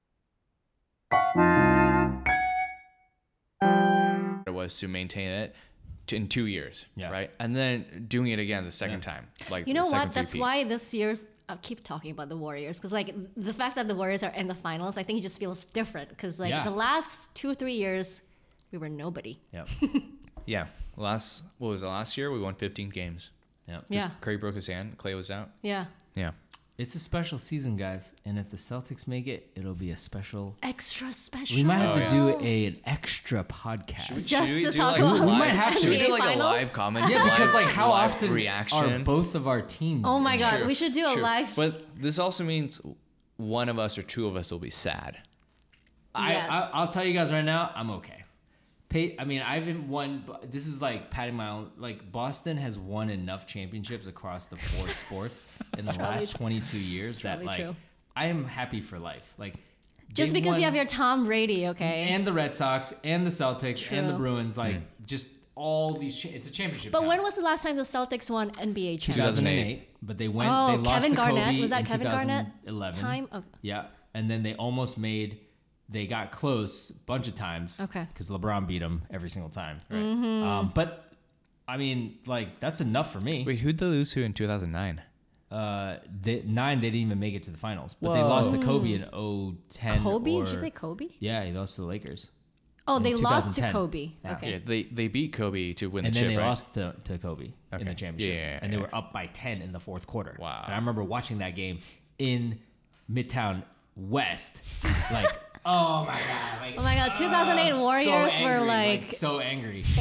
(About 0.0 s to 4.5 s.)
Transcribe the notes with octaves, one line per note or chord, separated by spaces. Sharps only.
F5 F#5 C#6 B6
F2 D#4 F4 A5
C2
F#5 G#6 C#7
F3 G3 G5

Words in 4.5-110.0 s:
it was to maintain it in two years, Yeah. right, and then doing it again the second Yeah. time, like You know what? That's three-peat. why this year's. I keep talking about the Warriors because, like, the fact that the Warriors are in the finals, I think it just feels different. Because, like, Yeah. the last two or three years, we were nobody. Yeah, Yeah, last what was it? Last year we won 15 games. Yeah. Yeah. Curry broke his hand. Clay was out. Yeah. Yeah. It's a special season, guys, and if the Celtics make it, it'll be a special. Extra special. We might have Oh, to yeah. do a, an extra podcast. Just we to do, talk like, about live- We might have to. Should we do NBA like a finals? live comment? Yeah, because like how live often reaction are both of our teams? Oh my God, True, we should do a true. live- But this also means one of us or two of us will be sad. I, Yes. I I'll tell you guys right now, I'm okay. Pay, I mean, I haven't won. This is like patting my own. Like Boston has won enough championships across the four sports in the probably last true. 22 years that probably like true. I am happy for life. Like Just they've because you have your Tom Brady, okay? and the Red Sox and the Celtics and the Bruins, like hmm. just all these. Cha- it's a championship. but town. when was the last time the Celtics won NBA championship? 2008, but they went. Oh, they lost Kevin to Garnett. Kobe Was that in Kevin Garnett Eleven. time? Oh. Yeah, and then they almost made. They got close a bunch of times. Okay. Because LeBron beat them every single time. Right. Um, but I mean, like that's enough for me. Wait, who'd they lose to in 2009? Uh, they, nine, they didn't even make it to the finals, but they lost to Kobe in 010. Kobe? Or, Did you say Kobe? Yeah, he lost to the Lakers. Oh, in they lost to Kobe. Yeah. Okay. Yeah, they they beat Kobe to win and the chip, And then chip, they right? lost to, to Kobe in the championship. Yeah, yeah, and they were up by 10 in the fourth quarter. Wow. And I remember watching that game in Midtown West. Like, oh my God. Like, Oh my God, uh, 2008 so Warriors were angry, like, so angry.